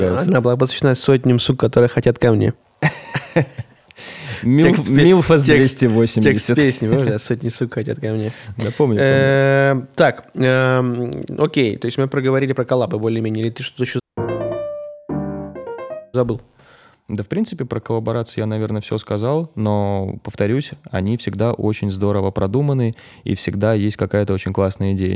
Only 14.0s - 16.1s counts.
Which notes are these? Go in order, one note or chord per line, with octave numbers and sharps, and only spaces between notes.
A1 A2 F3 A#4
C5
D5
D5
D#2 D3 G3 D4
C5
A#4
C5
D#5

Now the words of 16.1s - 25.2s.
забыл? Да, в принципе, про коллаборации я, наверное, все сказал, но, повторюсь, они всегда очень здорово продуманы, и всегда есть какая-то очень классная идея.